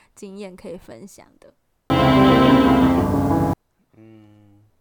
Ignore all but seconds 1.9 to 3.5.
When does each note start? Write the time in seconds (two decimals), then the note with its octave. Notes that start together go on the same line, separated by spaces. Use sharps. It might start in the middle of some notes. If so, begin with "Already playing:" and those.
Already playing: F1 C#3 C4 E4
1.99 C#2
2.16 G3
2.31 A#3
2.48 C#3
2.65 C#2
2.81 F2
2.98 G1
3.13 C#3
3.30 E3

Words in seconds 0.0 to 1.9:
经验可以分享的？